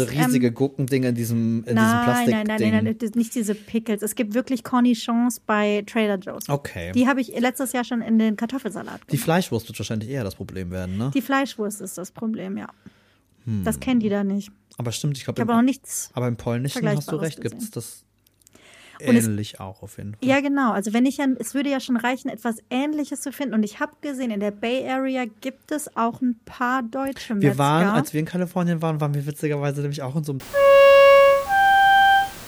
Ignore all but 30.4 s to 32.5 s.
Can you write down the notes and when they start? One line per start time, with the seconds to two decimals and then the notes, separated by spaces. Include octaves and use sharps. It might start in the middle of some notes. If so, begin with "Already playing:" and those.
30.56 C#5
31.48 G5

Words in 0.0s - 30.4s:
es, ähm, riesige Gurkending in diesem, in diesem Nein, Plastikding. nein, nein, nein, nein, das- nicht diese Pickles. Es gibt wirklich Cornichons bei Trader Joe's. Okay. Die habe ich letztes Jahr schon in den Kartoffelsalat Die gemacht. Fleischwurst wird wahrscheinlich eher das Problem werden, ne? Die Fleischwurst ist das Problem, ja. Hm. Das kennen die da nicht. aber stimmt, ich glaube, Ich habe auch nichts. aber im Polnischen hast du recht, gesehen. gibt's das Und es- ähnlich auch auf jeden Fall. Ja, genau. Also wenn ich ja, es würde ja schon reichen, etwas Ähnliches zu finden. Und ich habe gesehen, in der Bay Area gibt es auch ein paar deutsche Metzger. Wir waren, als wir in Kalifornien waren, waren wir witzigerweise nämlich auch in so einem